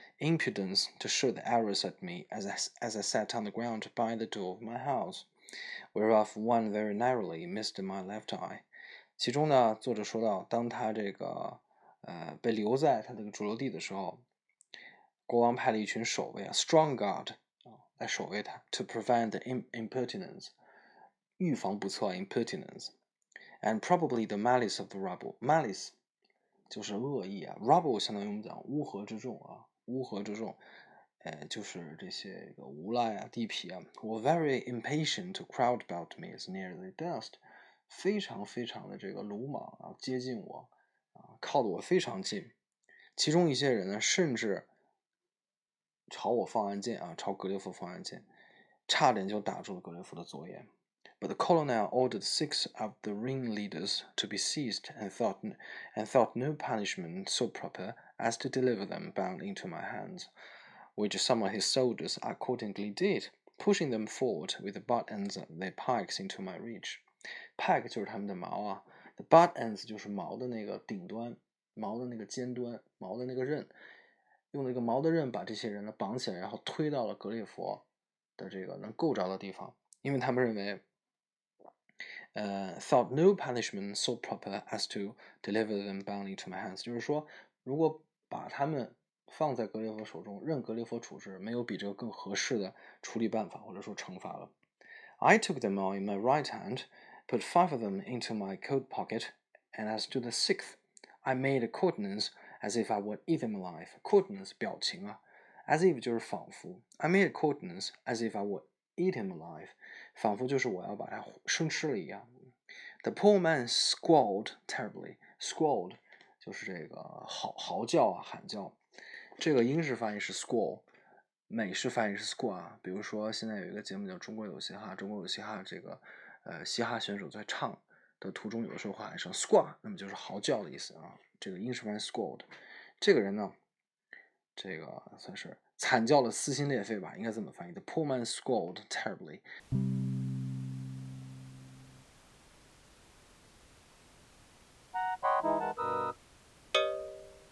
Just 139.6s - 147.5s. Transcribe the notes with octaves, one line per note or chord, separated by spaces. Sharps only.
C3 G3
F#5 A#5
C#5 D#5 F#5 G5 B5 C6
E3 G#3 D#4 E4
E3 G#3 A#4 F#5 A5
G2 B2 A#4 B4 D#6 E6
G4 B4 C#5 D#5 D#6 C#7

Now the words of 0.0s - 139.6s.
impudence to shoot arrows at me as I, as I sat on the ground by the door of my house, whereof one very narrowly missed my left eye. 其中呢，作者说到，当他这个呃被留在他这个驻留地的时候，国王派了一群守卫啊，strong guard 啊，来守卫他，to prevent the impertinence 预防不测 impertinence，and probably the malice of the rabble。就是恶意啊，Rubble 相当于我们讲乌合之众啊，乌合之众，哎，就是这些个无赖啊、地痞啊我 very impatient to crowd about me is near the dust，非常非常的这个鲁莽啊，接近我啊，靠得我非常近。其中一些人呢，甚至朝我放暗箭啊，朝格列佛放暗箭，差点就打中了格列佛的左眼。But the colonel ordered six of the ringleaders to be seized, and thought, and thought no punishment so proper as to deliver them bound into my hands, which some of his soldiers accordingly did, pushing them forward with the butt ends of their pikes into my reach. Pike 就是他们的矛啊，the butt ends 就是矛的那个顶端，矛的那个尖端，矛的那个刃，用那个矛的刃把这些人呢绑起来，然后推到了格列佛的这个能够着的地方，因为他们认为。呃，thought no punishment so proper as to deliver them bound into my hands，就是说，如果把他们放在格列佛手中，任格列佛处置，没有比这个更合适的处理办法或者说惩罚了。I took them all in my right hand, put five of them into my coat pocket, and as to the sixth, I made a countenance as if I would eat him alive. Countenance 表情啊，as if 就是仿佛。I made a countenance as if I would eat him alive，仿佛就是我要把他生吃了一样。The poor man squalled terribly. Squalled 就是这个嚎嚎叫啊，喊叫。这个英式发音是 squall，美式发音是 score 啊。比如说现在有一个节目叫《中国有嘻哈》，中国有嘻哈这个呃嘻哈选手在唱 的途中，有的时候会喊一声 score，那么就是嚎叫的意思啊。这个英式发音 scored。这个人呢，这个算是。惨叫的撕心裂肺吧，应该这么翻译。The poor man squalled terribly,